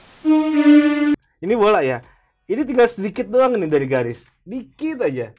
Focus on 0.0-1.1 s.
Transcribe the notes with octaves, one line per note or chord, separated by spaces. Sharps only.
D#4
D4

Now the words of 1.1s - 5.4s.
ini bola ya. Ini tinggal sedikit doang nih dari garis, dikit aja.